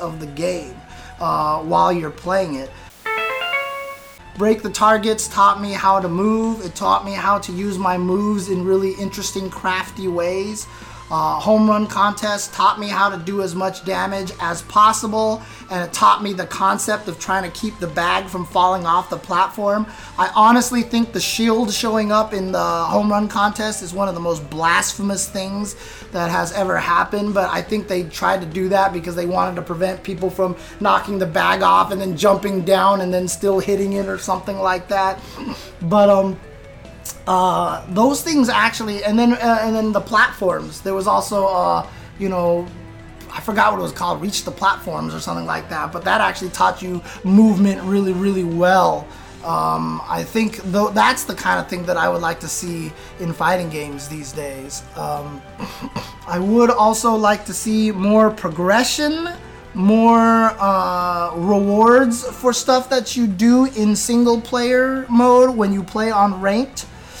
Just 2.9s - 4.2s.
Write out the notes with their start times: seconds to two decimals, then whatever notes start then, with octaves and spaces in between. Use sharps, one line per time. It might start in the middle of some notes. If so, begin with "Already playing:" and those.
3.06 A4
3.18 E5
3.30 C5
3.41 F5
3.53 C#5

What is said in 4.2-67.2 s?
Break the Targets taught me how to move. It taught me how to use my moves in really interesting, crafty ways. Uh, home run contest taught me how to do as much damage as possible, and it taught me the concept of trying to keep the bag from falling off the platform. I honestly think the shield showing up in the home run contest is one of the most blasphemous things that has ever happened, but I think they tried to do that because they wanted to prevent people from knocking the bag off and then jumping down and then still hitting it or something like that. But, um, uh, those things actually, and then uh, and then the platforms. There was also, uh, you know, I forgot what it was called, reach the platforms or something like that. But that actually taught you movement really, really well. Um, I think though that's the kind of thing that I would like to see in fighting games these days. Um, I would also like to see more progression, more uh, rewards for stuff that you do in single player mode when you play on ranked.